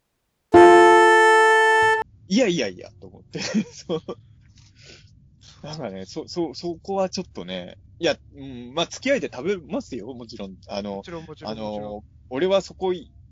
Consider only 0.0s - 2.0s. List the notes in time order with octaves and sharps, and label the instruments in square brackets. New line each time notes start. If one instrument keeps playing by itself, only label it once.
[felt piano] F4 [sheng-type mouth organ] A4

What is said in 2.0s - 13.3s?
いやいやいや、と思って。そう。そなんかね、そ、そ、そこはちょっとね、いや、うん、まあ、付き合いで食べますよ、もちろん。あのも、ちろんもちろんあ。の、俺はそこい、